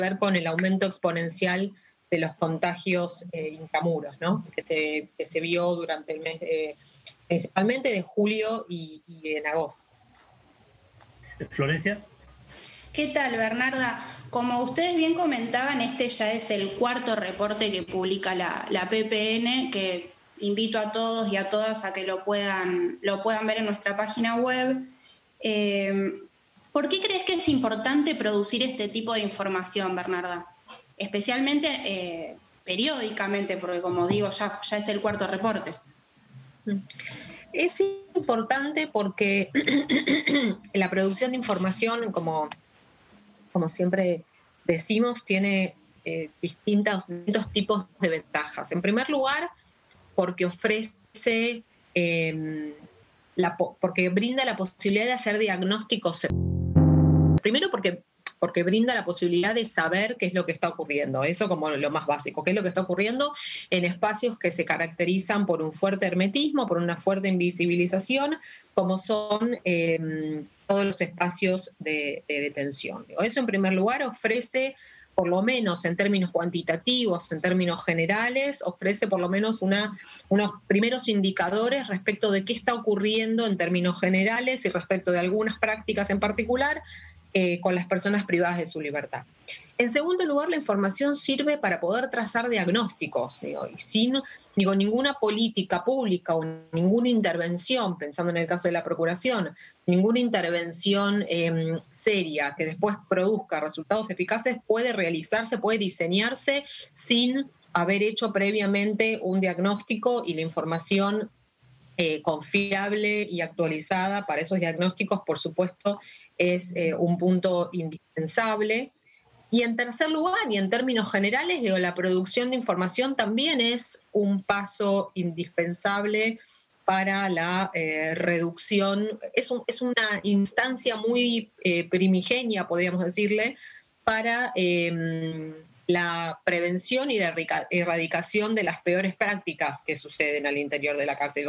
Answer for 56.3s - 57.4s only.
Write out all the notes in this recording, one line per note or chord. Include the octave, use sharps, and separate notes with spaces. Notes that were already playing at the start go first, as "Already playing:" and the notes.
Already playing: F2 C3 F3
F2 D#3 C4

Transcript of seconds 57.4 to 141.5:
Primero porque porque brinda la posibilidad de saber qué es lo que está ocurriendo. Eso como lo más básico, qué es lo que está ocurriendo en espacios que se caracterizan por un fuerte hermetismo, por una fuerte invisibilización, como son em, todos los espacios de, detención. Eso en primer lugar ofrece por lo menos en términos cuantitativos, en términos generales, ofrece por lo menos unos primeros indicadores respecto de qué está ocurriendo en términos generales y respecto de algunas prácticas en particular eh, con las personas privadas de su libertad. En segundo lugar, la información sirve para poder trazar diagnósticos, y sin ninguna política pública o ninguna intervención, pensando en el caso de la Procuración, ninguna intervención em, seria que después produzca resultados eficaces puede realizarse, puede diseñarse sin haber hecho previamente un diagnóstico y la información eh, confiable y actualizada para esos diagnósticos, por supuesto, es eh, un punto indispensable. Y en tercer lugar, y en términos generales, digo, la producción de información también es un paso indispensable para la eh, reducción, es, es, una instancia muy primigenia, podríamos decirle, para em, la prevención y la erradicación de las peores prácticas que suceden al interior de la cárcel.